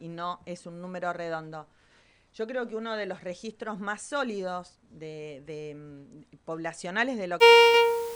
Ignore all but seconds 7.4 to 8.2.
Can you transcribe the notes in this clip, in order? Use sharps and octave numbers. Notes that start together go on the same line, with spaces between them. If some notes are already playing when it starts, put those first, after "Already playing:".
Already playing: A#4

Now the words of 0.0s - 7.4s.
y no es un número redondo. Yo creo que uno de los registros más sólidos de, de, mm, poblacionales de lo